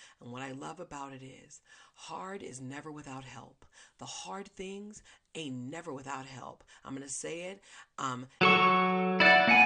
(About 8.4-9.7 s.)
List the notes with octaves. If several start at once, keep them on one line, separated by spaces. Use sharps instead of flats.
F#3 A4 C#6
E4 D5 F#5
A#3 F#5 G#5